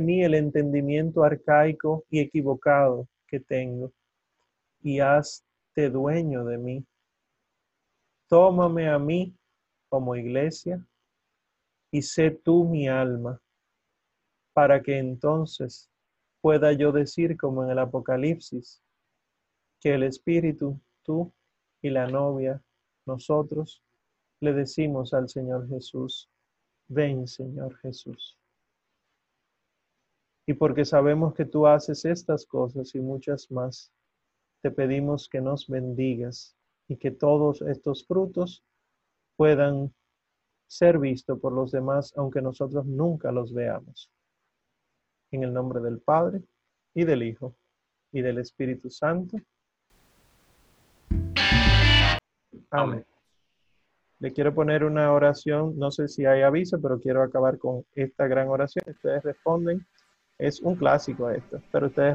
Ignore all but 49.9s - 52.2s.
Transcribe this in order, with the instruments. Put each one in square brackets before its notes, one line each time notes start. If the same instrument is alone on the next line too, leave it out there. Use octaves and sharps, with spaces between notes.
[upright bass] F2 E4
[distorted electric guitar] G3 C#4
[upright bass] A#1 C#3
G#1
[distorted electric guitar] D4 E4
F2 D#3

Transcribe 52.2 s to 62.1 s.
Amén. Le quiero poner una oración, no sé si hay aviso, pero quiero acabar con esta gran oración. Ustedes responden, es un clásico esto, pero ustedes